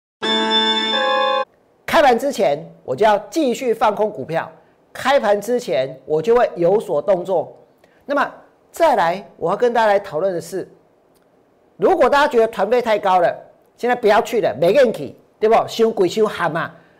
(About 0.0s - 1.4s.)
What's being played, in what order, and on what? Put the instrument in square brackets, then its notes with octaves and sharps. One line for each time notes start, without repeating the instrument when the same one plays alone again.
[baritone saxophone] A3 [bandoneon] E4 [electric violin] A6
[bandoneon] C5 C#5 G#5